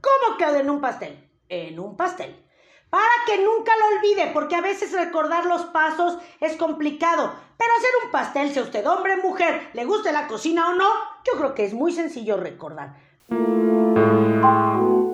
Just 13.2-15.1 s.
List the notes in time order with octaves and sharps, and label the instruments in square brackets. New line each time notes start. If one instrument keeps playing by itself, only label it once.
[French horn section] A3 F4 [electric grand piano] A#3 [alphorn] E4
[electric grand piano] A2 G#3
[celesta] G5 C6
[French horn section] A3 B3 F#4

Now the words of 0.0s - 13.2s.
¿Cómo que en un pastel? En un pastel. Para que nunca lo olvide, porque a veces recordar los pasos es complicado. Pero hacer un pastel, sea usted hombre mujer, le guste la cocina o no, yo creo que es muy sencillo recordar.